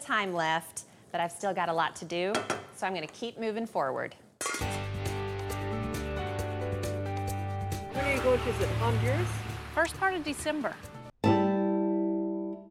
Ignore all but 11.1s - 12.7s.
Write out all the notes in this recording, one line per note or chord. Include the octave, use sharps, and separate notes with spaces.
G3 E4 A5